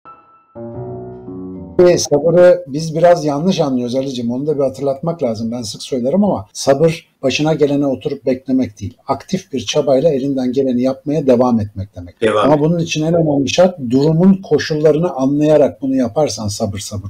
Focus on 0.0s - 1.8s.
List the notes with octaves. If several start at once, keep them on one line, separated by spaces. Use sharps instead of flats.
E6
A#2
B1
F#2
E2